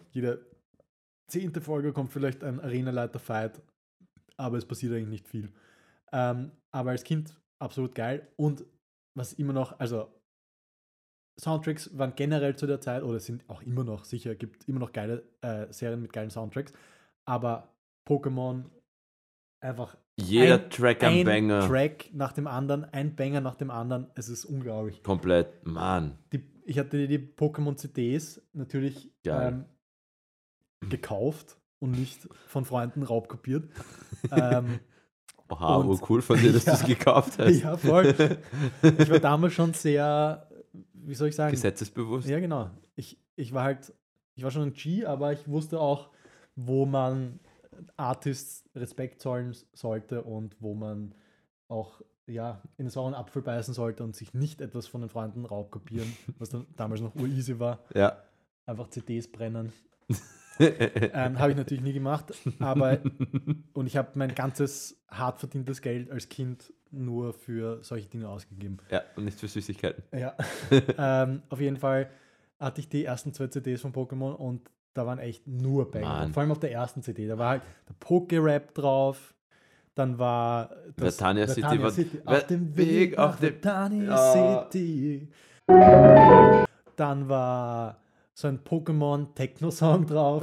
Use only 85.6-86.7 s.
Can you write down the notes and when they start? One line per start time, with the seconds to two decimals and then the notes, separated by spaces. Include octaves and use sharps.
85.68 F#3 F#4 F#5
85.81 D#5
85.86 C#2
85.93 C#5
86.04 G#2 D#5
86.16 A4 A5
86.22 F#3
86.28 B4 B5
86.41 G#3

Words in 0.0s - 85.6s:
Jede zehnte Folge kommt vielleicht ein Arenaleiter-Fight, aber es passiert eigentlich nicht viel. Ähm, aber als Kind absolut geil und was immer noch, also Soundtracks waren generell zu der Zeit oder sind auch immer noch sicher, gibt immer noch geile äh, Serien mit geilen Soundtracks, aber Pokémon einfach Jeder ein, Track am ein Banger. Track nach dem anderen, ein Banger nach dem anderen, es ist unglaublich. Komplett. Mann. Die, ich hatte die Pokémon CDs natürlich ähm, gekauft und nicht von Freunden raubkopiert. ähm, Oha, Und- cool von dir, dass Ja. du es gekauft hast. ja, voll. Ich war damals schon sehr, wie soll ich sagen? Gesetzesbewusst. Ja, genau. Ich, ich war halt, ich war schon ein G, aber ich wusste auch, wo man Artists Respekt zollen sollte und wo man auch ja, in den sauren Apfel beißen sollte und sich nicht etwas von den Freunden raubkopieren, was dann damals noch ureasy war. Ja. Einfach CDs brennen. Ähm, habe ich natürlich nie gemacht, aber und ich habe mein ganzes hart verdientes Geld als Kind nur für solche Dinge ausgegeben. ja, und nicht für Süßigkeiten. Ja. ähm, auf jeden Fall hatte ich die ersten zwei CDs von Pokémon und da waren echt nur. Mann. Vor allem auf der ersten CD. Da war halt der Poké-Rap drauf. Dann war das Vertania City City. Auf dem Weg auf dem- Vertania. City.